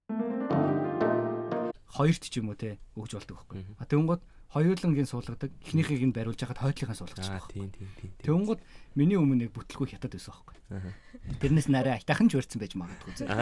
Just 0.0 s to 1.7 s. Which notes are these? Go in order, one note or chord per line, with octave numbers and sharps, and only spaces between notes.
A3
A#3
C4
D4
G1 F2 D3 A3 D#4
G4
F4
A#2 A3 D#4 G4
D#3 A#3 D#4 F4 A#4 D#5